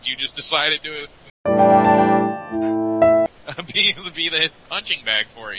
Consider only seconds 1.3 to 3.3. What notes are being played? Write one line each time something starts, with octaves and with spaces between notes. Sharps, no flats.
A2 E3 G3 D4 D5
G5
G5
A5
G5
A2 A3 E4
E5